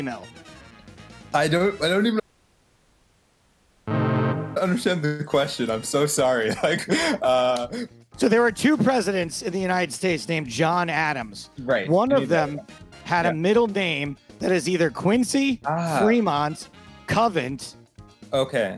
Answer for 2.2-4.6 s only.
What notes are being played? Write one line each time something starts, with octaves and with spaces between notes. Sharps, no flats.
A2 C3 D#3